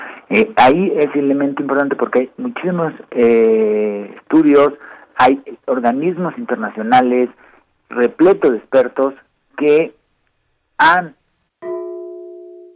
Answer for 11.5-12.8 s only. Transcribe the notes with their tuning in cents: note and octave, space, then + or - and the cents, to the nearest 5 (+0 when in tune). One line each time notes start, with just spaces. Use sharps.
F4 +30 G#4 +15 E5 +0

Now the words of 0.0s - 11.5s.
Eh, ahí es el elemento importante porque hay muchísimos eh, estudios, hay organismos internacionales, repleto de expertos que han